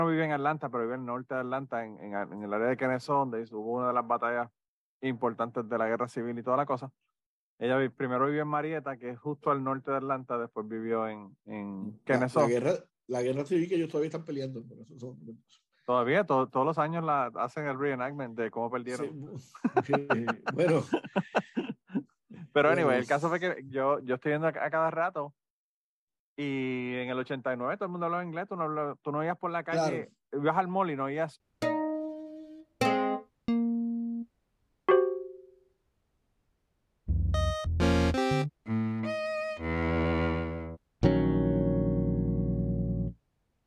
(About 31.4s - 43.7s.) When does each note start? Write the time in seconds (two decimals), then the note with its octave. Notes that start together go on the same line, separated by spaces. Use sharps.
31.62 D#4
32.81 G#3 C4
33.48 A#3
34.89 F#4 G4 C5
37.08 C2 F2 E3
37.34 D#5
37.64 E1 E2
37.80 F3 A#3 C#4
38.14 C4 G4
38.31 D3
38.67 A2
39.06 D#5
39.61 E2
41.03 A#1 D#3 F#3 C#4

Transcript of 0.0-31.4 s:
no vive en Atlanta, pero vive en el norte de Atlanta, en, en, en el área de Kennesaw, donde hubo una de las batallas importantes de la guerra civil y toda la cosa. Ella primero vivió en Marietta, que es justo al norte de Atlanta, después vivió en, en Kennesaw. La, guerra, la guerra civil que ellos todavía están peleando, por eso son... Todavía, todos los años la, hacen el reenactment de cómo perdieron. bueno. Pero anyway, el caso fue que yo, yo estoy viendo a, cada rato y en el 89 todo el mundo hablaba inglés, tú no, tú no ibas por la calle, ibas al mall y no oías